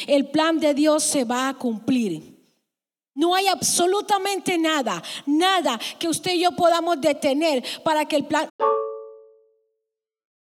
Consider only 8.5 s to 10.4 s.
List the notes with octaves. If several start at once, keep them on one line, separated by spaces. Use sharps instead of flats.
A4 C#5 A5 C#6 D6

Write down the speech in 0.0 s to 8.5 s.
El plan de Dios se va a cumplir. No hay absolutamente nada, nada que usted y yo podamos detener para que el plan,